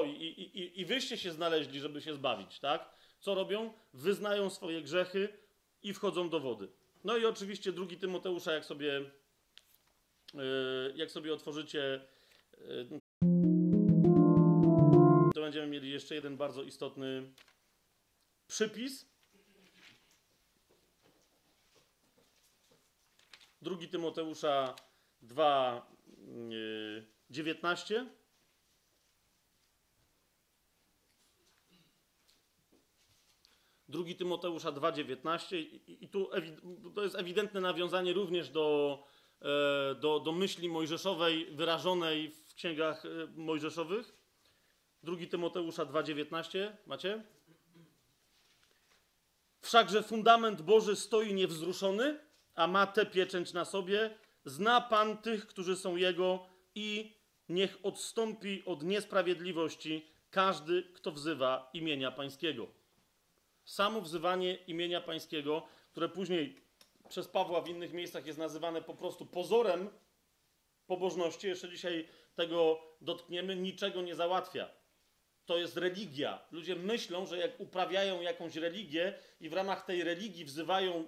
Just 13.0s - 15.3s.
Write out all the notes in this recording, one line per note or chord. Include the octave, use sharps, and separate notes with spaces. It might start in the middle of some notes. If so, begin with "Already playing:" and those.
F3
D#4
G#3
E3
F4
D4
E3
E4
D3
F4